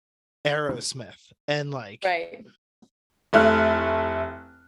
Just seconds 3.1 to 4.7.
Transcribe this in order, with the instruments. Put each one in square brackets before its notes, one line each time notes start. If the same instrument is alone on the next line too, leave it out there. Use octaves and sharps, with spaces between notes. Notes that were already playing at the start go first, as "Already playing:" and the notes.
[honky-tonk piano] F1 A3 E4 F6 F#6